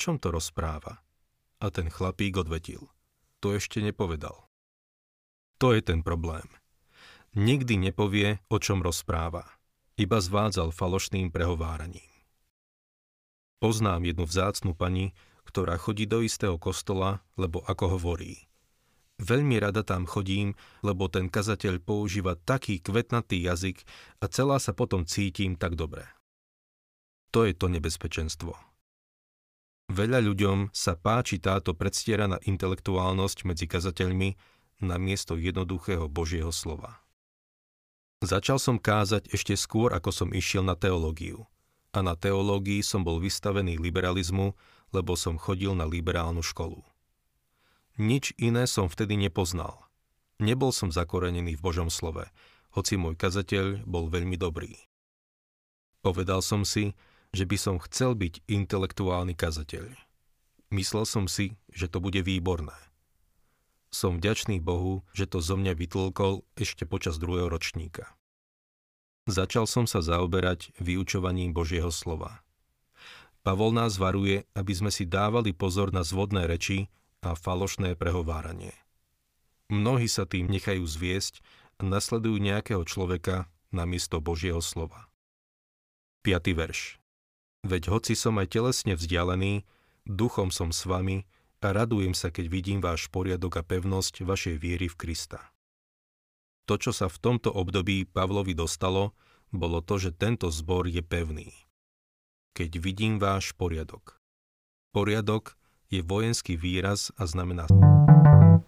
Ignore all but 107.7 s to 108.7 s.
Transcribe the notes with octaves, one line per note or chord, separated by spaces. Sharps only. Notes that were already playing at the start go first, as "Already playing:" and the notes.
Already playing: G2 F3
D3
D3 E3
D3
G2
E3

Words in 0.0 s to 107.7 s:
čom to rozpráva? A ten chlapík odvetil. To ešte nepovedal. To je ten problém. Nikdy nepovie, o čom rozpráva. Iba zvádzal falošným prehováraním. Poznám jednu vzácnu pani, ktorá chodí do istého kostola, lebo ako hovorí. Veľmi rada tam chodím, lebo ten kazateľ používa taký kvetnatý jazyk a celá sa potom cítim tak dobre. To je to nebezpečenstvo. Veľa ľuďom sa páči táto predstieraná intelektuálnosť medzi kazateľmi na miesto jednoduchého Božieho slova. Začal som kázať ešte skôr, ako som išiel na teológiu. A na teológii som bol vystavený liberalizmu, lebo som chodil na liberálnu školu. Nič iné som vtedy nepoznal. Nebol som zakorenený v Božom slove, hoci môj kazateľ bol veľmi dobrý. Povedal som si, že by som chcel byť intelektuálny kazateľ. Myslel som si, že to bude výborné. Som vďačný Bohu, že to zo mňa vytlkol ešte počas druhého ročníka. Začal som sa zaoberať vyučovaním Božieho slova. Pavol nás varuje, aby sme si dávali pozor na zvodné reči a falošné prehováranie. Mnohí sa tým nechajú zviesť a nasledujú nejakého človeka namiesto Božieho slova. 5. verš Veď hoci som aj telesne vzdialený, duchom som s vami a radujem sa, keď vidím váš poriadok a pevnosť vašej viery v Krista. To, čo sa v tomto období Pavlovi dostalo, bolo to, že tento zbor je pevný. Keď vidím váš poriadok. Poriadok je vojenský výraz a znamená